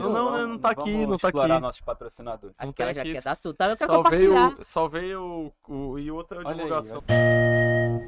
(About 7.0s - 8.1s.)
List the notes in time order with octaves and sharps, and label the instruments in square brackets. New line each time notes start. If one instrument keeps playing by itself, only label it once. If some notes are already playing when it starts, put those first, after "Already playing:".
[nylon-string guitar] A#2 [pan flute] D#5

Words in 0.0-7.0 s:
logo. Não, não, não tá aqui, Vamos não tá explorar aqui. nossos patrocinadores. Não Aquela tá já aqui. quer dar tudo. Tá? Eu quero Só compartilhar. veio, só veio o, o- e outra Olha aí, divulgação.